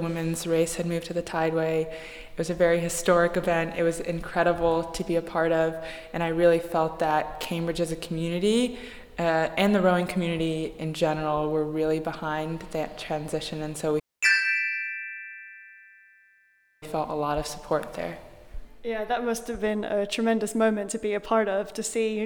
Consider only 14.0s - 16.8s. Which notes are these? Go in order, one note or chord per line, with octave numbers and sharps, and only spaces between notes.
G6 A6 B6 D7 E7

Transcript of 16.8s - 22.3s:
felt a lot of support there. Yeah, that must have been a tremendous moment to be a part of, to see